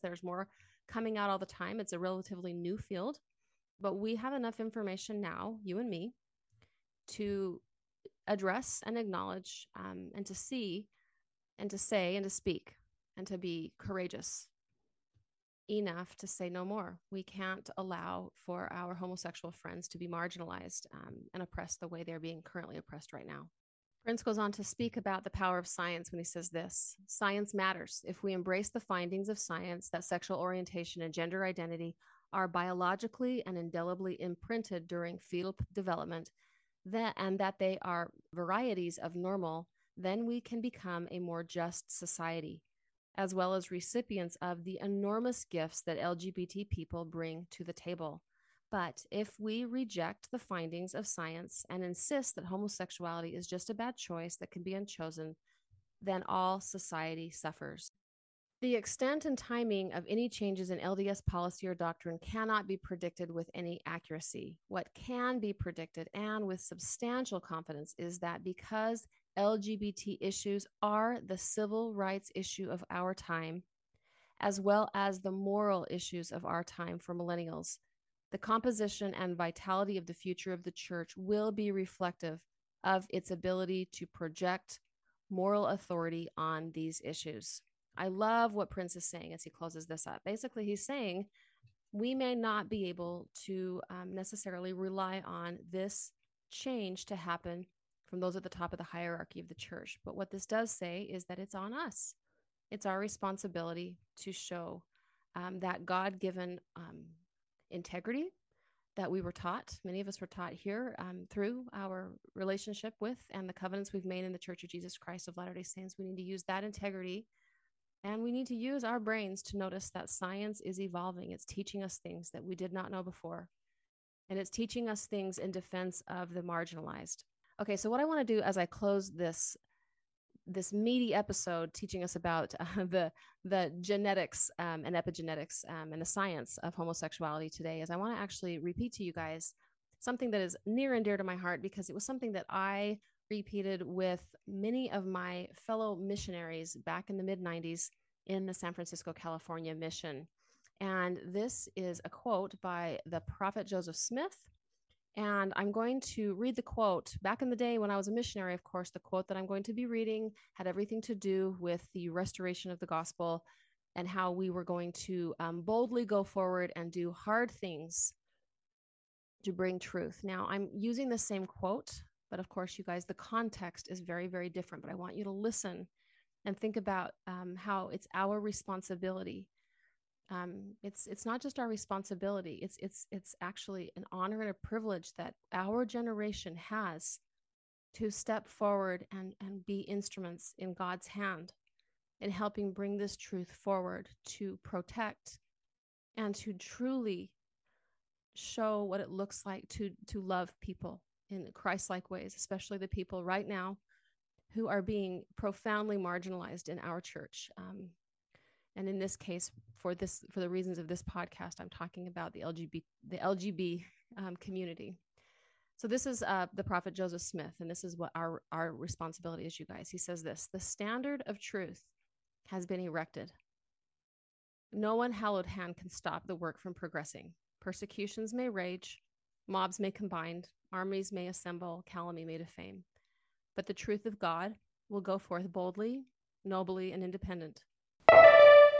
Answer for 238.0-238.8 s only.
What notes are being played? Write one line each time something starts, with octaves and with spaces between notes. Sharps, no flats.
E5
D5
D5